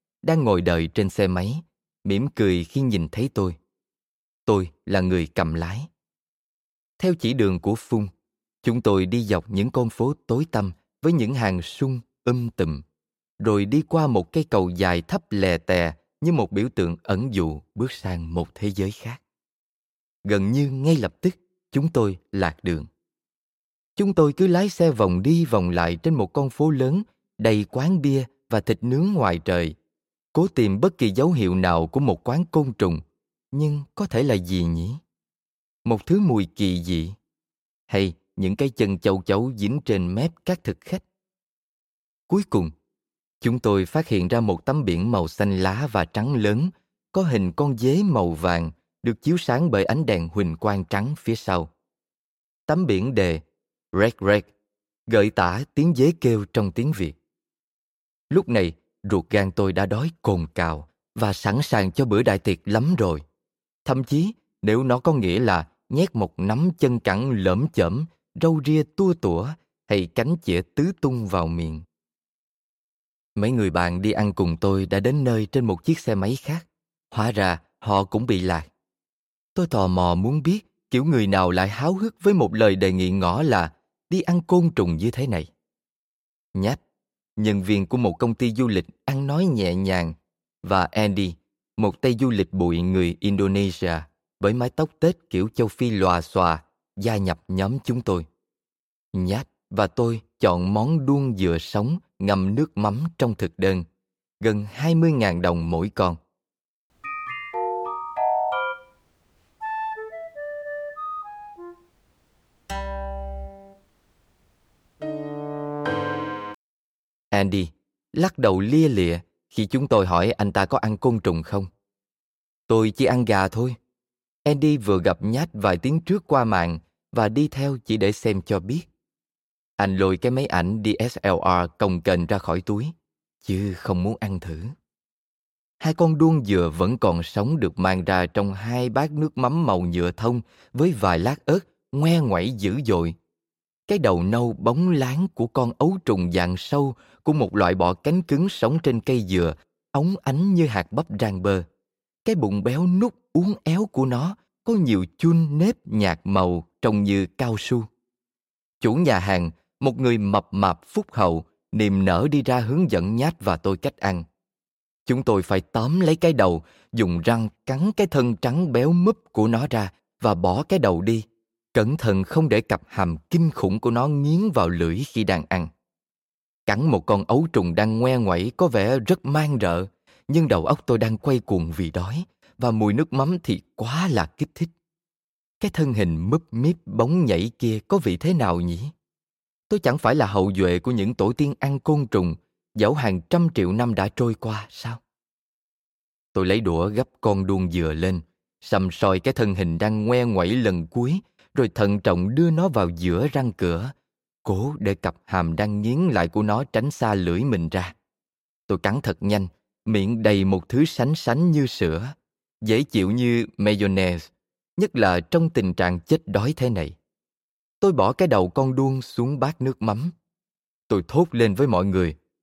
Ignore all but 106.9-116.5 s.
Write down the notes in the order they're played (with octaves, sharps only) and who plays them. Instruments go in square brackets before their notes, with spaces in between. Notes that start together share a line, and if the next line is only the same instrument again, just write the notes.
[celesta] D#6 A#6 D7 D#7
D6 A6 A#6 C7 D#7 F7
F#4 A#4 F5 A5
A#5 D6 D#6
D#5 E5 F#5 A5 A#5
C5 B5 D6 F6 D7 G7
[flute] A5
A4
E5
D5
D5
D#6
G#5
F4
[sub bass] C2 [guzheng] G3
[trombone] D3 [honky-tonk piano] D#4
[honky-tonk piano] G#2 B3 G6